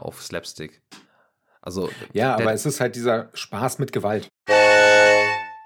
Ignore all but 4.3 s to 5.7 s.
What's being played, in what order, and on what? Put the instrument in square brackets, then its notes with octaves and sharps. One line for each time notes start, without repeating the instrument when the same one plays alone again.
[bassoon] G#2 [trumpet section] F#4 [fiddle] A5